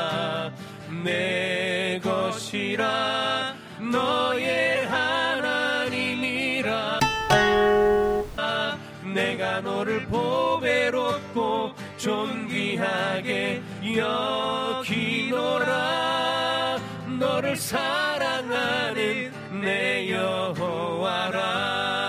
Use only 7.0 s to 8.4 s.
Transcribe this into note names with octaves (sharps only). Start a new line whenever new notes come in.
A4
G#3 F#4